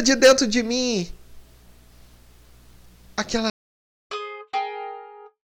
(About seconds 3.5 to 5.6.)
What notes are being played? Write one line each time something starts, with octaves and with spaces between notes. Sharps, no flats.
G#4 C5 D#6
G#4 A#4 G5